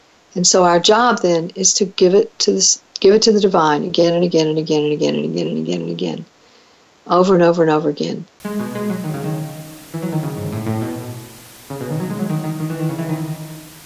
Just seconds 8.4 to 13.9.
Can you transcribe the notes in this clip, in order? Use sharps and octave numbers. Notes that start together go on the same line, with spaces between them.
G#3
B2
G#3
F#3
D#3
C#3
D#3
E3
F#3
D#3
C#3
G#2
A2
A2
B2
C#3
B2
D#3
F#3
G#3
F#3
D#3
D#3
D#3
E3
D#3
C#3
E3
D#3